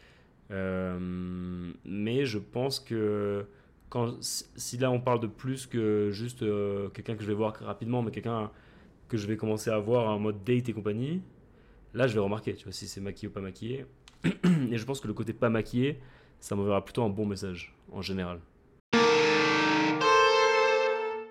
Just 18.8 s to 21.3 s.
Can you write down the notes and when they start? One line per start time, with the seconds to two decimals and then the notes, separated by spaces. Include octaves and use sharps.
18.93 D#3 A#3 A4
20.01 A4 C5